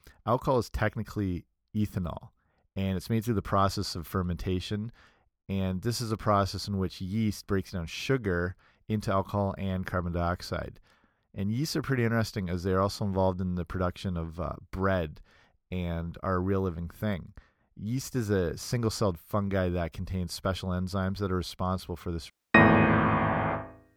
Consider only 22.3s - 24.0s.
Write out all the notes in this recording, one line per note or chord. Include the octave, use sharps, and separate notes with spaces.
G#1 E2 A2 A#6 D#7